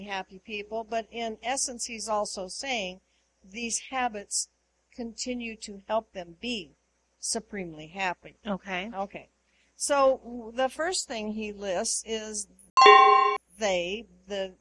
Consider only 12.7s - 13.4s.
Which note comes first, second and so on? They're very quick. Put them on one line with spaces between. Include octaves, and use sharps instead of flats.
C6 G5 G#4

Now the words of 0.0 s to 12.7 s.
happy people, but in essence, he's also saying these habits continue to help them be supremely happy. Okay. Okay. So the first thing he lists is